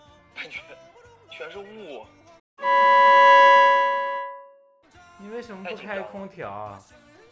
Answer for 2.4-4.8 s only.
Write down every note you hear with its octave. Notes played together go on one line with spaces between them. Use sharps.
C#5 B5